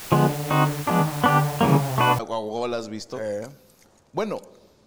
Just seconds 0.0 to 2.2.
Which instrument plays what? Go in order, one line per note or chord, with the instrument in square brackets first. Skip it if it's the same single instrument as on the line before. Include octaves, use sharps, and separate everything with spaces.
[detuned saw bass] D3 [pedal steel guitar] F3 G#3 B3
[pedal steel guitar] C4 D#4 F#4
[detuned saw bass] F3 [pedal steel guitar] G#3 B3 D4
[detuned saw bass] D#3
D3
[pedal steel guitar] B3 D4 G4
[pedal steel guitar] C#3 E3 G3 A#3 [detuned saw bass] F#3
[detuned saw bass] D3
C#3
C3
[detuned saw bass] B2 [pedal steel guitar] A3 D4 F#4 B4